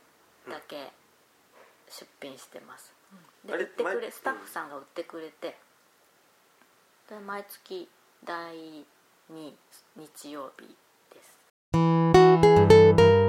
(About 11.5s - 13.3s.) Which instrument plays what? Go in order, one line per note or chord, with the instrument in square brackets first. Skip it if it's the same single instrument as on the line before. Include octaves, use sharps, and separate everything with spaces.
[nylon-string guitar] E3
E3 F#4
G#4
G2
A4
G2 A#4